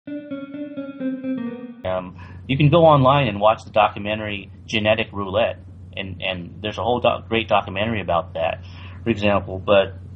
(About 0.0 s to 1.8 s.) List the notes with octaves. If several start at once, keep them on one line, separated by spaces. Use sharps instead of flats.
D4
C#4
D4
C#4
C4
C4
A#3
B3